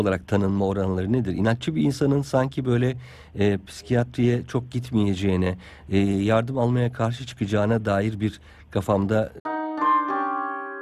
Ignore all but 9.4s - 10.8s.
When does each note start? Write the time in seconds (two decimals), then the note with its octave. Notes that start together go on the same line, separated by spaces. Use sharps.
9.45 D#4 F#5
9.77 D4 C5
10.08 C#4 G4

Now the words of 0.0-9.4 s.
olarak tanınma oranları nedir? İnatçı bir insanın sanki böyle e, psikiyatriye çok gitmeyeceğine, e, yardım almaya karşı çıkacağına dair bir kafamda